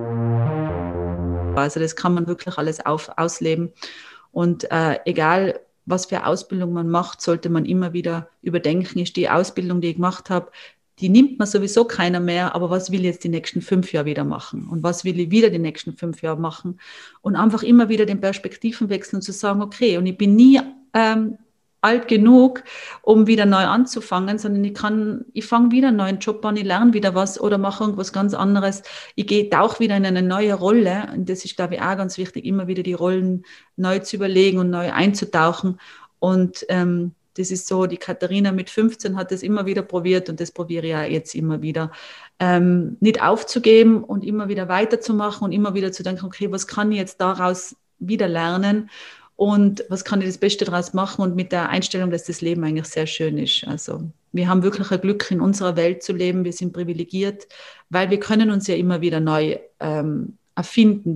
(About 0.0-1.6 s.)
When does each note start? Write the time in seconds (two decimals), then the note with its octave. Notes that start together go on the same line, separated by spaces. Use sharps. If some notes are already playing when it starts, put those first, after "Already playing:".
Already playing: A#2
0.46 D#3
0.69 F2
0.94 F2
1.18 F2